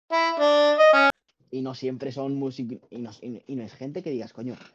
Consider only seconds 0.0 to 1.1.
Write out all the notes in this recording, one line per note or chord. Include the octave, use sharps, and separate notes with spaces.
E4
D4
D#5
C#4